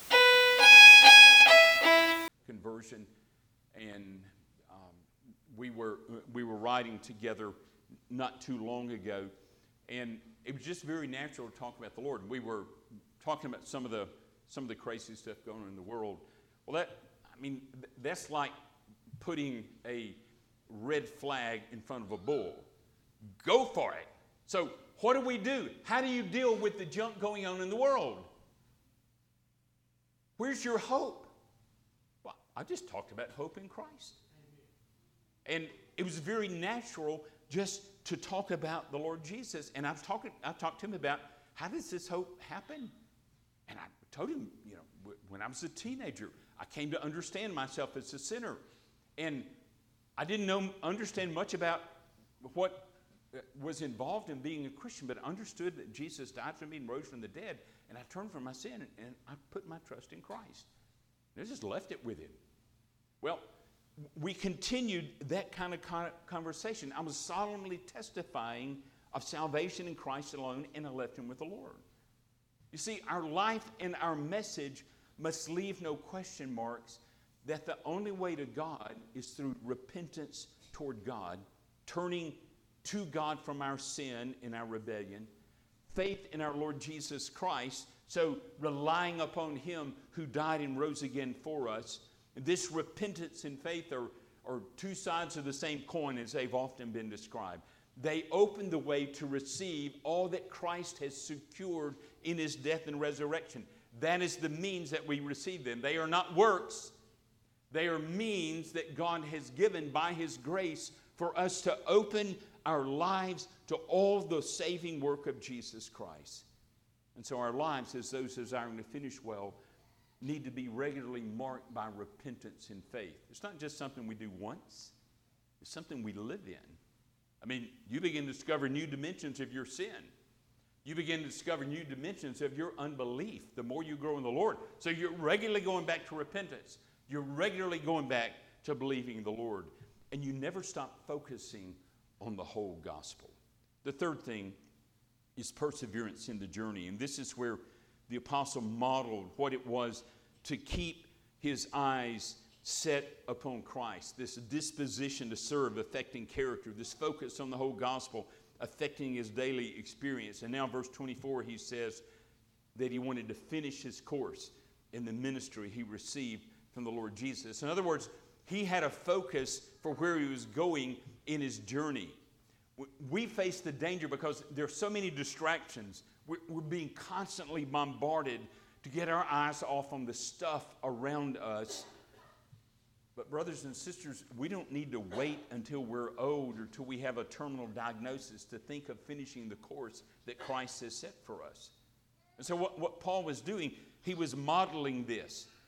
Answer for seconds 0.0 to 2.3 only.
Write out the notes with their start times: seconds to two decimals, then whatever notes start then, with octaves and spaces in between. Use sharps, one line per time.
0.11 B4
0.60 G#5
1.04 G#5
1.47 E5
1.83 E4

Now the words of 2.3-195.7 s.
conversion, and um, we, were, we were riding together not too long ago, and it was just very natural to talk about the Lord. We were talking about some of the, some of the crazy stuff going on in the world. Well, that, I mean, that's like putting a red flag in front of a bull. Go for it. So, what do we do? How do you deal with the junk going on in the world? Where's your hope? Well, I just talked about hope in Christ. And it was very natural just to talk about the Lord Jesus. And I've talked, I've talked to him about how does this hope happen? And I told him, you know, when I was a teenager, I came to understand myself as a sinner. And I didn't know, understand much about what was involved in being a Christian, but understood that Jesus died for me and rose from the dead. And I turned from my sin and I put my trust in Christ. And I just left it with him. Well, we continued that kind of conversation. I was solemnly testifying of salvation in Christ alone, and I left him with the Lord. You see, our life and our message must leave no question marks that the only way to God is through repentance toward God, turning to God from our sin and our rebellion, faith in our Lord Jesus Christ, so relying upon Him who died and rose again for us. This repentance and faith are, are two sides of the same coin as they've often been described. They open the way to receive all that Christ has secured in His death and resurrection. That is the means that we receive them. They are not works, they are means that God has given by His grace for us to open our lives to all the saving work of Jesus Christ. And so our lives, as those desiring to finish well, need to be regularly marked by repentance and faith. It's not just something we do once, it's something we live in. I mean, you begin to discover new dimensions of your sin. You begin to discover new dimensions of your unbelief the more you grow in the Lord. So you're regularly going back to repentance. You're regularly going back to believing the Lord. And you never stop focusing on the whole gospel. The third thing is perseverance in the journey. And this is where the apostle modeled what it was to keep his eyes set upon Christ, this disposition to serve affecting character, this focus on the whole gospel affecting his daily experience. And now, verse 24, he says that he wanted to finish his course in the ministry he received from the Lord Jesus. In other words, he had a focus for where he was going in his journey. We face the danger because there are so many distractions. We're being constantly bombarded to get our eyes off on the stuff around us. But, brothers and sisters, we don't need to wait until we're old or until we have a terminal diagnosis to think of finishing the course that Christ has set for us. And so, what, what Paul was doing, he was modeling this.